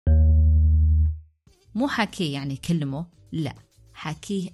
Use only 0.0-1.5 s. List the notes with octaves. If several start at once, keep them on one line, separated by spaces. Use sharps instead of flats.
D#2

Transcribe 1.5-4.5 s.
مو حاكيه يعني كلمه لا. حاكيه